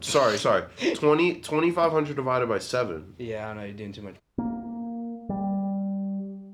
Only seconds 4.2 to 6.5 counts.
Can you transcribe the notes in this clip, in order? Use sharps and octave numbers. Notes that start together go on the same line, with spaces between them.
A#3
G3